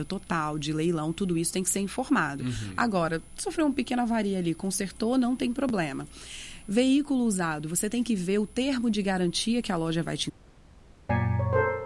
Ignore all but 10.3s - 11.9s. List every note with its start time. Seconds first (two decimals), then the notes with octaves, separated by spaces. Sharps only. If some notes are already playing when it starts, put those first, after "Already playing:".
11.09 F#2 A#2 D5 G#5
11.39 C#5
11.53 A4 A#4 C5